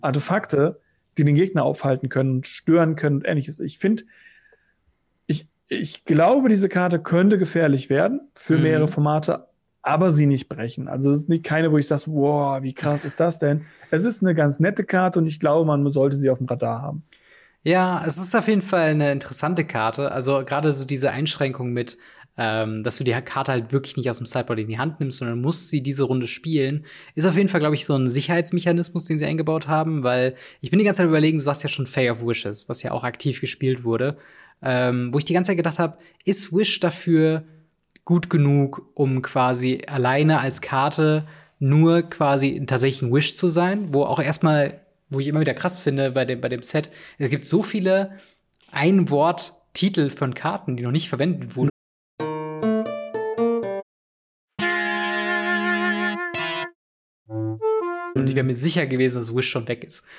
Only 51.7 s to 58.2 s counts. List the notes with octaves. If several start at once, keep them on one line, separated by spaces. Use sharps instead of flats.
D#3
A3
D5
A4
A#3
G3
G#3 F4
B4 E5
A2
A4
F4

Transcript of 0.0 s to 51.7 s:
Artefakte, die den Gegner aufhalten können, stören können und ähnliches. Ich finde, ich, ich glaube, diese Karte könnte gefährlich werden für mhm. mehrere Formate. Aber sie nicht brechen. Also es ist nicht keine, wo ich sage, wow, wie krass ist das denn? Es ist eine ganz nette Karte und ich glaube, man sollte sie auf dem Radar haben. Ja, es ist auf jeden Fall eine interessante Karte. Also gerade so diese Einschränkung mit, ähm, dass du die Karte halt wirklich nicht aus dem Sideboard in die Hand nimmst, sondern musst sie diese Runde spielen, ist auf jeden Fall, glaube ich, so ein Sicherheitsmechanismus, den sie eingebaut haben, weil ich bin die ganze Zeit überlegen, du sagst ja schon Fay of Wishes, was ja auch aktiv gespielt wurde, ähm, wo ich die ganze Zeit gedacht habe, ist Wish dafür gut genug, um quasi alleine als Karte nur quasi tatsächlich ein Wish zu sein, wo auch erstmal wo ich immer wieder krass finde bei dem, bei dem Set, es gibt so viele Ein-Wort-Titel von Karten, die noch nicht verwendet wurden.